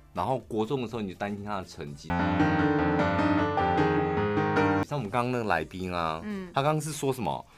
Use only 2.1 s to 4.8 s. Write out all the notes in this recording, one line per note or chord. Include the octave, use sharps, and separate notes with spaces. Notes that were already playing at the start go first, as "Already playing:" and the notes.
Already playing: F2
G2
D#3
D3
F2
G2 D4
G2 D#4
D3 D4
F2 G4
D#3 G#4
D#3
G#2
D#3
G2 A#4